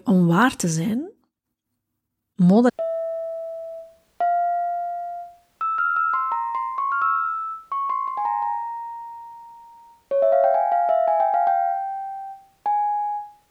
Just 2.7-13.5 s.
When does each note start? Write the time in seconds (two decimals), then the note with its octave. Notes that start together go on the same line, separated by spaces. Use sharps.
2.79 E5
4.20 F5
5.61 E6
5.78 F6
5.96 E6
6.14 C6
6.32 A#5
6.55 C6
6.78 C#6
6.92 F6
7.02 E6
7.72 C#6
7.90 C6
8.07 C6
8.17 G#5
8.25 A#5
8.42 A#5
10.11 C#5
10.22 E5
10.32 F5
10.44 G5
10.54 G#5
10.72 F5
10.89 E5
11.08 G#5
11.20 G5
11.34 F5
11.47 G5
12.66 G#5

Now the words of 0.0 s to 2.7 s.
om waar te zijn, mode